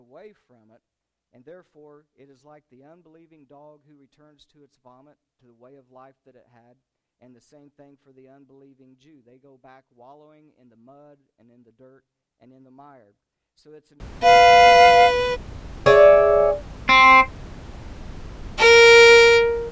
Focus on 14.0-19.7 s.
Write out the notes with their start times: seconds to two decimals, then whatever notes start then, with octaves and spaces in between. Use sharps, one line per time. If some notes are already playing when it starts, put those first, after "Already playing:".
14.23 B4 F5
15.86 G#4 C#5 D5 E5
16.89 C4
18.58 A#4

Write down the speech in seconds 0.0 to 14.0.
away from it, and therefore it is like the unbelieving dog who returns to its vomit, to the way of life that it had. And the same thing for the unbelieving Jew. They go back wallowing in the mud and in the dirt and in the mire. So it's an